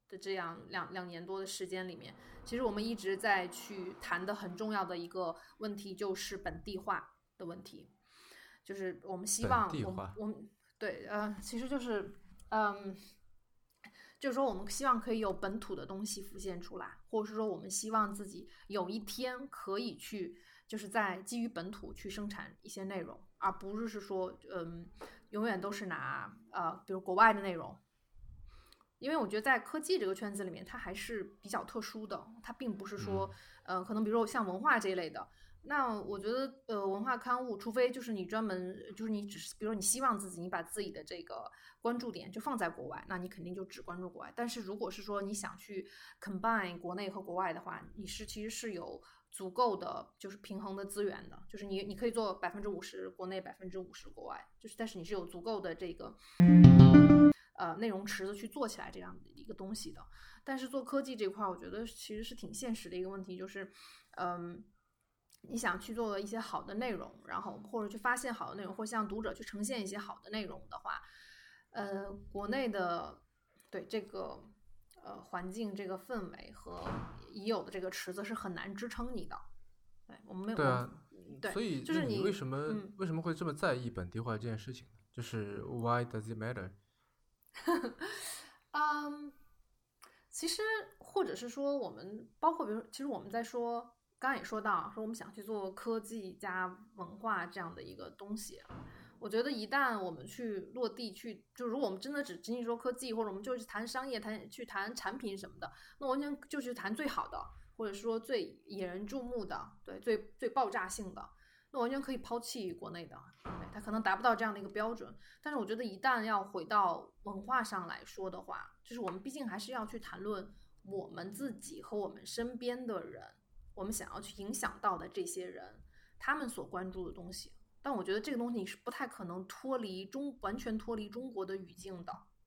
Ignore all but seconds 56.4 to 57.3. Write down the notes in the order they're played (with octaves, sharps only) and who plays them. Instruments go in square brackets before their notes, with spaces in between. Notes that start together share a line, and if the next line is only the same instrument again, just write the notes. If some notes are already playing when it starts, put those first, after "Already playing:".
Already playing: [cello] F3
[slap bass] D4
C3
C3
D4
D4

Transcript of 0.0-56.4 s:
的这样两两年多的时间里面，其实我们一直在去谈的很重要的一个问题就是本地化的问题，就是我们希望我们我们对呃，其实就是嗯，就是说我们希望可以有本土的东西浮现出来，或者是说我们希望自己有一天可以去就是在基于本土去生产一些内容，而不是是说嗯，永远都是拿呃比如国外的内容。因为我觉得在科技这个圈子里面，它还是比较特殊的。它并不是说，呃，可能比如说像文化这一类的。那我觉得，呃，文化刊物，除非就是你专门，就是你只是，比如说你希望自己，你把自己的这个关注点就放在国外，那你肯定就只关注国外。但是如果是说你想去 combine 国内和国外的话，你是其实是有足够的就是平衡的资源的，就是你你可以做百分之五十国内，百分之五十国外，就是但是你是有足够的这个。